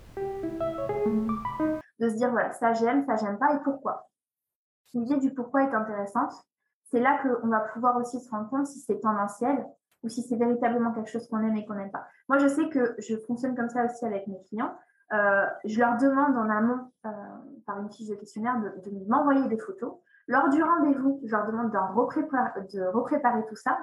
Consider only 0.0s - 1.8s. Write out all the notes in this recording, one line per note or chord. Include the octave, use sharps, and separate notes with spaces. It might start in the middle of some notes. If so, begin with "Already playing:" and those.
G4
E4
E5
C#5
G#4
A3
D6
B5
D#4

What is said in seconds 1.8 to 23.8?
de se dire voilà ça j'aime, ça j'aime pas et pourquoi? L'idée du pourquoi est intéressante. C'est là qu'on va pouvoir aussi se rendre compte si c'est tendanciel ou si c'est véritablement quelque chose qu'on aime et qu'on n'aime pas. Moi, je sais que je fonctionne comme ça aussi avec mes clients. Je leur demande en amont, par une fiche de questionnaire, de m'envoyer des photos lors du rendez-vous, je leur demande de repréparer, de repréparer tout ça.